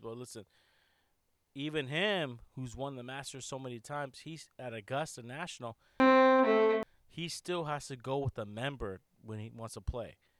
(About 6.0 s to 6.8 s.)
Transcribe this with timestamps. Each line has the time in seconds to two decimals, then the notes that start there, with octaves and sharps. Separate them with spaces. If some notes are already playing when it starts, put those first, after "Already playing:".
Already playing: C4
6.46 A3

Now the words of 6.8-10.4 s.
He still has to go with a member when he wants to play.